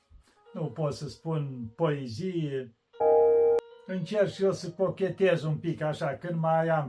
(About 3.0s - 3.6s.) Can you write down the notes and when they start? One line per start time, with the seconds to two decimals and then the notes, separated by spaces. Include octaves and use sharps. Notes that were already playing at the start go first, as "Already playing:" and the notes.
Already playing: A#4 D#5 F5 G5 G#5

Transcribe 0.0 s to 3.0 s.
Nu pot să spun poezie,